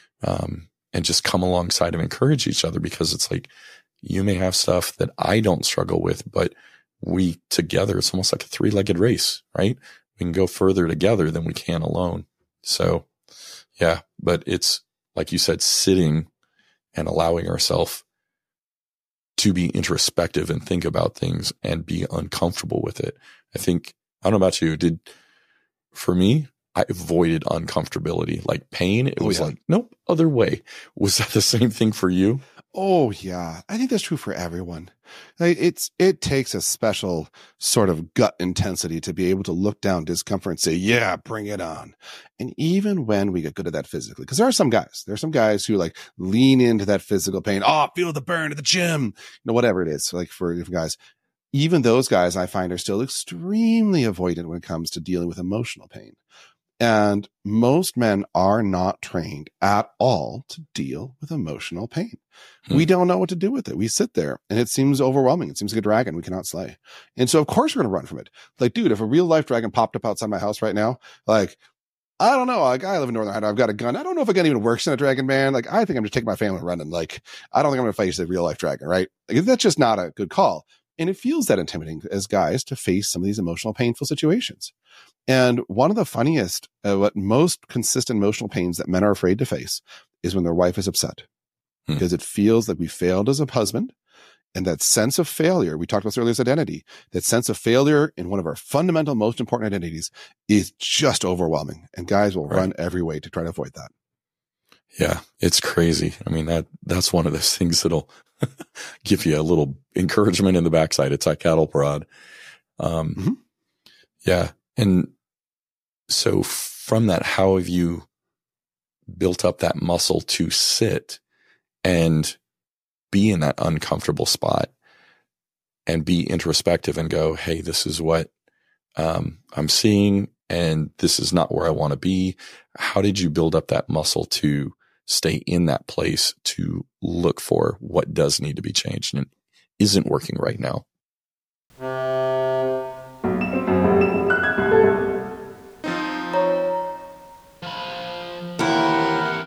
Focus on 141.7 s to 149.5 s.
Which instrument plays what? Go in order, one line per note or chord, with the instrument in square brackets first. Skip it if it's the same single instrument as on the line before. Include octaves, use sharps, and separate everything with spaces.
[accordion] C3
[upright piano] B1
E7
C4
F#2
F1
E7
F1
F#6
G#6
C2
A4
C2
[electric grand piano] F3 C4 D#4
[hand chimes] C#5 A#5
[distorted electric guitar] F3 B5
[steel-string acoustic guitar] D#2 E4 [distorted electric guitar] E3 C4 [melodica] A#4 F#5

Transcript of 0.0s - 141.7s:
um, and just come alongside and encourage each other because it's like you may have stuff that I don't struggle with, but we together, it's almost like a three legged race, right? We can go further together than we can alone. So yeah, but it's like you said, sitting and allowing ourselves to be introspective and think about things and be uncomfortable with it. I think, I don't know about you. Did, for me, I avoided uncomfortability, like pain. It oh, was yeah. like, nope, other way. Was that the same thing for you? Oh yeah, I think that's true for everyone. It's it takes a special sort of gut intensity to be able to look down discomfort and say, "Yeah, bring it on." And even when we get good at that physically, because there are some guys, there are some guys who like lean into that physical pain. Oh, feel the burn at the gym, you know, whatever it is. Like for different guys, even those guys I find are still extremely avoidant when it comes to dealing with emotional pain. And most men are not trained at all to deal with emotional pain. Hmm. We don't know what to do with it. We sit there and it seems overwhelming. It seems like a dragon we cannot slay. And so of course we're going to run from it. Like, dude, if a real life dragon popped up outside my house right now, like, I don't know. Like, I live in Northern Idaho. I've got a gun. I don't know if a gun even works in a dragon man. Like, I think I'm just taking my family running. Like, I don't think I'm going to face a real life dragon, right? Like, that's just not a good call. And it feels that intimidating as guys to face some of these emotional, painful situations. And one of the funniest, uh, what most consistent emotional pains that men are afraid to face is when their wife is upset hmm. because it feels like we failed as a husband And that sense of failure, we talked about this earlier as identity, that sense of failure in one of our fundamental, most important identities is just overwhelming. And guys will right. run every way to try to avoid that. Yeah, it's crazy. I mean, that, that's one of those things that'll give you a little encouragement in the backside. It's like cattle prod. Um, mm-hmm. yeah. And so from that, how have you built up that muscle to sit and be in that uncomfortable spot and be introspective and go, Hey, this is what, um, I'm seeing and this is not where I want to be. How did you build up that muscle to stay in that place to look for what does need to be changed and isn't working right now?